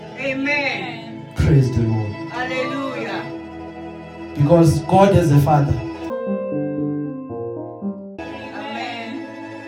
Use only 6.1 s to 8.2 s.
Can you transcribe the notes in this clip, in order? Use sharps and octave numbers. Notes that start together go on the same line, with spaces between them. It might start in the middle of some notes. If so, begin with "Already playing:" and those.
Already playing: A#3 C5
G3
D3
D3
C4
A#2
D#4
G3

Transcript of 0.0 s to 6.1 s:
Amen. praise the Lord Hallelujah. because God as a father